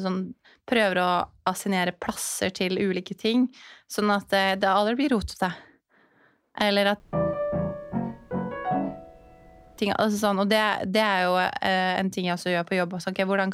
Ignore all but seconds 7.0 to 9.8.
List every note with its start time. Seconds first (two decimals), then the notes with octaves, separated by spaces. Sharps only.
7.13 E2 C#3 E3 G3 D5
7.33 D5
7.52 E2 C#3 E3 G3 C#5
7.92 F#2 C#3 F#3 A#3
8.31 F#2 C#3 F#3 A#3 B4
8.51 C#5
8.65 F#5
8.71 D3 G3 C#4 E5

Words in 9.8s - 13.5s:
ting, altså sånn, og det, det er jo eh, en ting jeg også gjør på jobb. Også, ok, hvordan